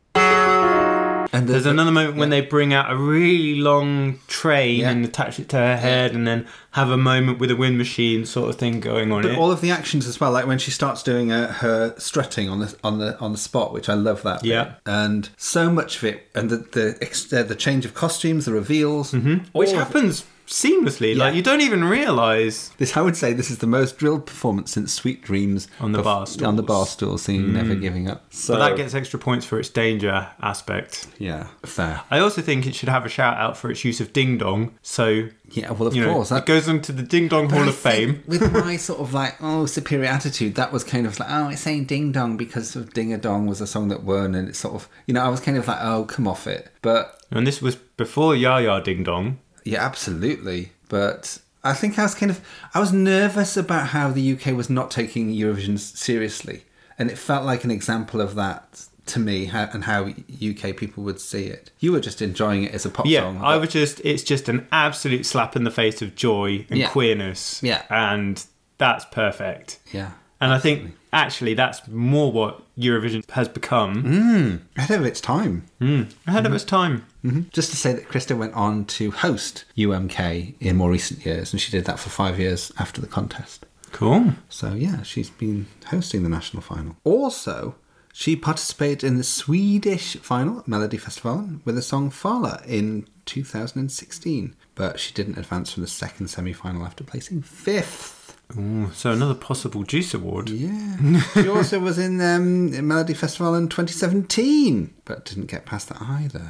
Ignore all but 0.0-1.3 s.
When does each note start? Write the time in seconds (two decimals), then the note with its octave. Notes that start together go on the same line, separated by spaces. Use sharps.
0.15 F#3 G#4
0.31 G#4
0.46 F#4
0.62 F4
0.72 D#4
0.78 F4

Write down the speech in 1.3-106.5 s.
And the- there's the- another moment when they bring out a really long train Yeah. and attach it to her head, and then have a moment with a wind machine sort of thing going on. But it. all of the actions as well, like when she starts doing uh, her strutting on the on the on the spot, which I love that. bit. Yeah. and so much of it, and the the uh, the change of costumes, the reveals, Mm-hmm. which happens seamlessly. Like you don't even realise. This I would say this is the most drilled performance since Sweet Dreams On the bar on the. Mm. bar stool singing Never Giving Up. So But that gets extra points for its danger aspect. yeah, fair. I also think it should have a shout out for its use of ding dong. So, Yeah, well of you know, course it that goes into the Ding Dong Hall I of Fame. With my sort of like, oh, superior attitude, that was kind of like, oh, it's saying ding dong because of Ding a Dong was a song that won, and it's sort of, you know, I was kind of like, oh, come off it. But And this was before Ya Ya Ding Dong. Yeah, absolutely. But I think I was kind of, I was nervous about how the UK was not taking Eurovision seriously. And it felt like an example of that to me how, and how UK people would see it. You were just enjoying it as a pop Yeah, song. I was just, it's just an absolute slap in the face of joy and Yeah. queerness. Yeah. And that's perfect. Yeah. And I think actually that's more what Eurovision has become Mm. Ahead of its time. Mm, ahead of mm-hmm. its time. Mm-hmm. Just to say that Krista went on to host UMK in more recent years, and she did that for five years after the contest. Cool. So, yeah, she's been hosting the national final. Also, she participated in the Swedish final at Melody Festival with the song Faller in 2016, but she didn't advance from the second semi final after placing fifth. Ooh, so another possible Deuce Award. Yeah. she also was in um, Melody Festival in 2017, but didn't get past that either.